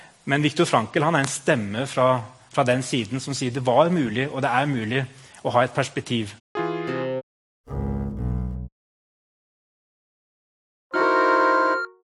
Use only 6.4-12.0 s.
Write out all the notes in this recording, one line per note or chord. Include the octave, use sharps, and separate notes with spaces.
E3 F4 G#4
C3 A5
G#1 C#2
B1
D#4 E4 F#4 A#4 C5 F6